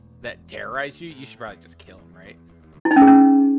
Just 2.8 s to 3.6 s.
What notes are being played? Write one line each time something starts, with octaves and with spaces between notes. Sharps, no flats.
E4
D#4
C#4
G#4
C#4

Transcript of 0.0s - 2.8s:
that terrorize you, you should probably just kill them, right?